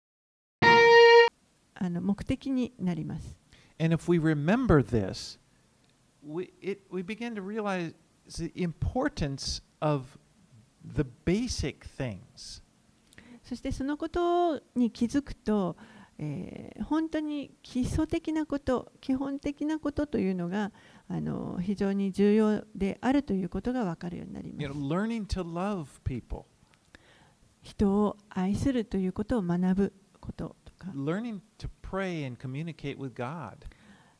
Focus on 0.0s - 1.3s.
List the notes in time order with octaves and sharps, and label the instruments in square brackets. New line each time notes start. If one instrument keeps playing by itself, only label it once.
[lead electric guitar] A#4